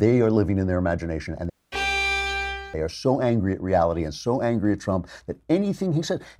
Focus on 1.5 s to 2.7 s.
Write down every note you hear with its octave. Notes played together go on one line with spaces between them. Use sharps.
C2 G4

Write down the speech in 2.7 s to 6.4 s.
they are so angry at reality and so angry at Trump that anything he says,